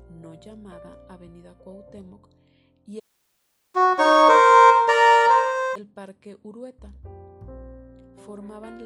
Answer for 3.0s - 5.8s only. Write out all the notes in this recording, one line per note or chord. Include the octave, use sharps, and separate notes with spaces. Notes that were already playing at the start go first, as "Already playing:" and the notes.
F#4
D#4 C#5 C#6
A#4 C5
A#4 D5 A#5
C5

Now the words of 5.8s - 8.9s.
el Parque Urueta formaban